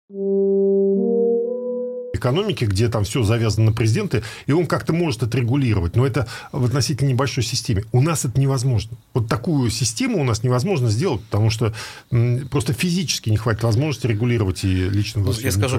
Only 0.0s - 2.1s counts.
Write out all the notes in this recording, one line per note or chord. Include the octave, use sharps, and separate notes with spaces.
G3
A#3
B4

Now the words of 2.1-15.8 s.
экономики, где там все завязано на президенты, и он как-то может это регулировать. Но это в относительно небольшой системе. У нас это невозможно. Вот такую систему у нас невозможно сделать, потому что просто физически не хватит возможности регулировать и лично... Ну, я скажу